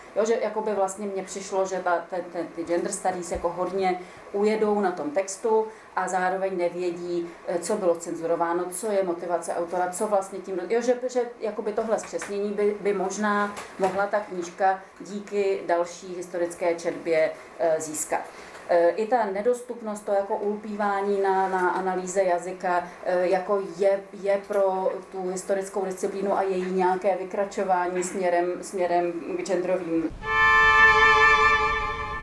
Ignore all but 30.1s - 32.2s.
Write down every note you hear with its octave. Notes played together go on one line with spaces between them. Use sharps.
A4 D5 C6 D6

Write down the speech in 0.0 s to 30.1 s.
Jo, že jako by vlastně mně přišlo, že ta, ten, ten, ty gender studies jako hodně ujedou na tom textu a zároveň nevědí, eh, co bylo cenzurováno, co je motivace autora, co vlastně tím... Jo, že, že jakoby tohle zpřesnění by, by možná mohla ta knížka díky další historické četbě eh, získat. Eh, I ta nedostupnost, to jako ulpívání na, na analýze jazyka, jako je, je pro tu historickou disciplínu a její nějaké vykračování směrem, směrem k genderovým